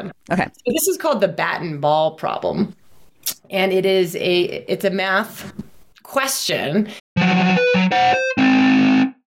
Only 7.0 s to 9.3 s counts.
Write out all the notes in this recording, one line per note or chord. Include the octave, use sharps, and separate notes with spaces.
F3 F#3
B4
F#3
C5 F#5
C5
G#3 C4